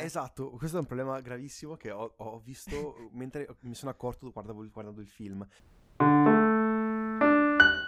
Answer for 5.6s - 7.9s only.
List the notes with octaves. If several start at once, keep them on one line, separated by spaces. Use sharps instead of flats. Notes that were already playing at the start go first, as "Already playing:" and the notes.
D3
A3
D4
F#6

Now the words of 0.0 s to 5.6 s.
Eh, esatto, questo è un problema gravissimo che ho, ho visto mentre mi sono accorto guardavo, guardando il film.